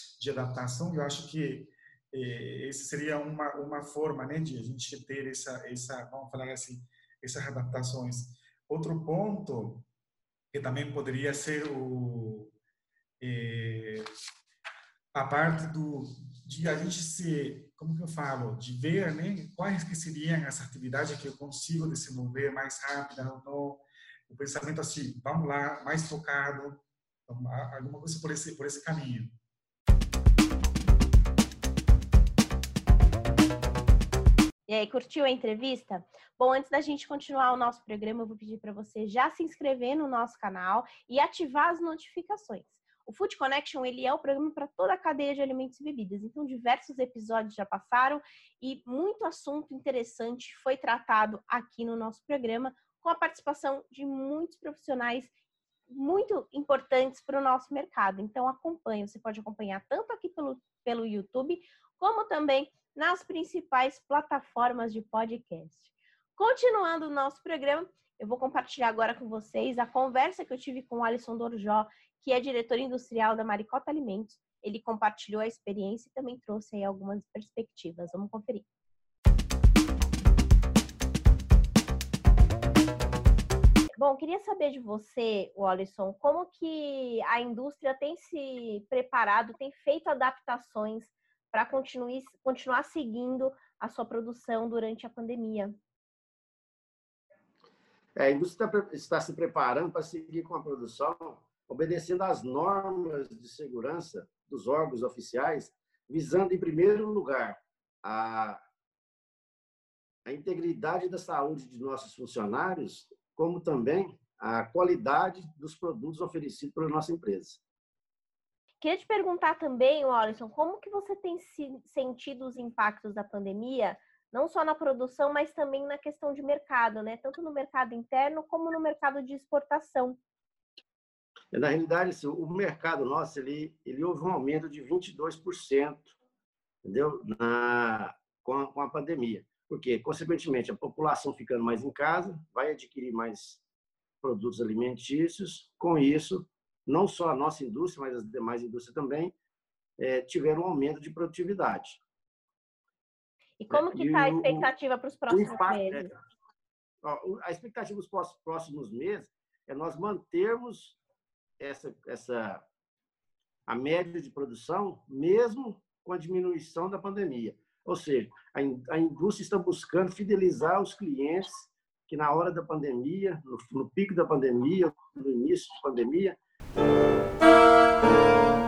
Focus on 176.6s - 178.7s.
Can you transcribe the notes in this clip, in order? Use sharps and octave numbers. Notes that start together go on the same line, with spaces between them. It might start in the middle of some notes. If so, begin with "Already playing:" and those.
D2 G2 A#2 A4
A#3 E4
A2 D3 A#3